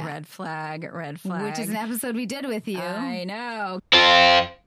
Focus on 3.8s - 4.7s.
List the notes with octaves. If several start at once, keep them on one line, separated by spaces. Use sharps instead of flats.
C4 F4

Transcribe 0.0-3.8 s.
red flag, red flag. which is an episode we did with you. I know.